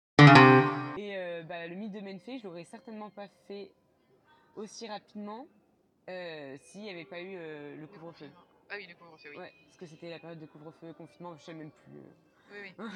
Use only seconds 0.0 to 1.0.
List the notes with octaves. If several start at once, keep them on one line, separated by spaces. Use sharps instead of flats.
D3
C#3
C3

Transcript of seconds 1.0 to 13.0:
Et bah, le mythe de Menfé, je l'aurais certainement pas fait aussi rapidement euh, s'il n'y avait pas eu euh, le couvre-feu. Ah oui, le couvre-feu, oui. Ouais, parce que c'était la période de couvre-feu, confinement, je sais même plus. euh. Oui, oui.